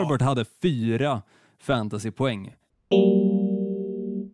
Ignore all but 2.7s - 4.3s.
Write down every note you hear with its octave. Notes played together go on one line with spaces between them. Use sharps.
F#3 G3 A#3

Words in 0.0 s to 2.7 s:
Herbert hade fyra fantasypoäng.